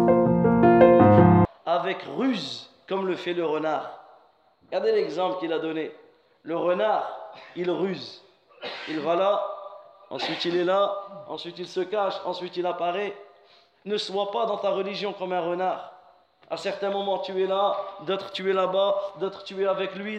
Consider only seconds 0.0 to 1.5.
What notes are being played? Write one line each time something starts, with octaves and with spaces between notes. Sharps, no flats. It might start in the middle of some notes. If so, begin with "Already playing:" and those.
Already playing: F3 A#3 F4
C5
F3
A#3
F4
C5
G#2
F3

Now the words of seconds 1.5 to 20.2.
avec ruse, comme le fait le renard. Regardez l'exemple qu'il a donné. Le renard, il ruse. Il va là, ensuite il est là, ensuite il se cache, ensuite il apparaît. Ne sois pas dans ta religion comme un renard. À certains moments tu es là, d'autres tu es là-bas, d'autres tu es avec lui,